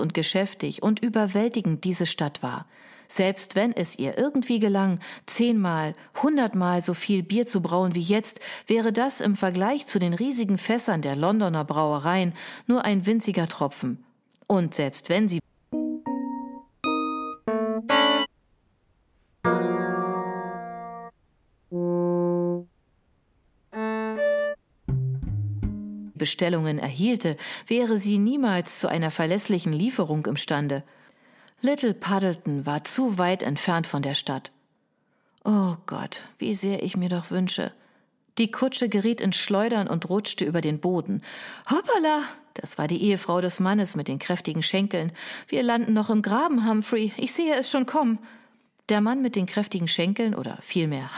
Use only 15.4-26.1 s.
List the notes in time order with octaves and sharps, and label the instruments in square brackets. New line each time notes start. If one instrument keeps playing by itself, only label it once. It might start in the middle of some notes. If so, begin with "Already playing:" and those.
[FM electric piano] B3 D#4
B3 C#4 A#5
[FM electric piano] C4 D#4 A#4 [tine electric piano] D#6
[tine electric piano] A3 [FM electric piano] A#3
[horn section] A3 C#4 [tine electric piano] D4 [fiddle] B5
[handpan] F3 B4 D#5 [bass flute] F#3 [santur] A#3 [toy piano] F4 G#4 C#5
[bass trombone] F3
[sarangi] A3
D5
[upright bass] C3
G#2 D4
G#3 D4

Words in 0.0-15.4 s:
und geschäftig und überwältigend diese Stadt war. Selbst wenn es ihr irgendwie gelang, zehnmal, hundertmal so viel Bier zu brauen wie jetzt, wäre das im Vergleich zu den riesigen Fässern der Londoner Brauereien nur ein winziger Tropfen. Und selbst wenn sie